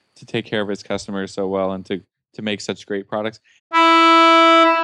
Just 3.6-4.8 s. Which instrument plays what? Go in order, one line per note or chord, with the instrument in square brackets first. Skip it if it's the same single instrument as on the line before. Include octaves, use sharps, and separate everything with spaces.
[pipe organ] E4